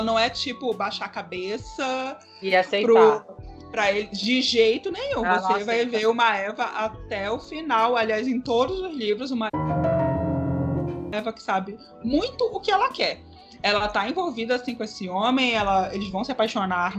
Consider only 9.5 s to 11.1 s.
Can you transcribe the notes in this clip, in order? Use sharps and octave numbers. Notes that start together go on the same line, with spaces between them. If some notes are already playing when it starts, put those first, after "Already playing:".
D#2 B5
F1 F5
F1 E5
C#3 A#5
F1
C#3
F1
D#2
F3